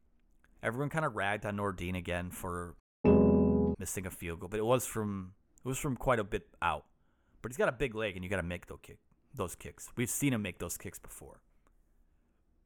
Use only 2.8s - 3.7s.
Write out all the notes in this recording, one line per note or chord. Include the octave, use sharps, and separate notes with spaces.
E2 C3 F#3 G#3 B3 E7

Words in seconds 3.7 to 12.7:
missing a field goal, but it was from it was from quite a bit out. But he's got a big leg, and you got to make those kick those kicks. We've seen him make those kicks before.